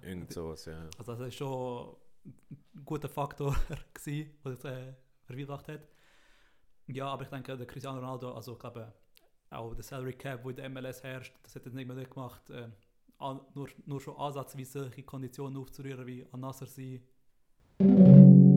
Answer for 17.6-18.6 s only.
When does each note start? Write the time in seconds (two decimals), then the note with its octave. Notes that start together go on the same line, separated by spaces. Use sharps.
17.80 G3
17.89 B3
17.97 F#3
18.05 C#3
18.14 F#3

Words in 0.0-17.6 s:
Irgend sowas, ja. Also das ist schon ein guter Faktor gewesen, was äh, vervielfacht hat. Ja, aber ich denke, der Cristiano Ronaldo, also ich glaube auch der Salary Cap, wo in der MLS herrscht, das hat er nicht mehr gemacht, äh, nur, nur schon ansatzweise solche Konditionen aufzurühren, wie Al-Nasser sie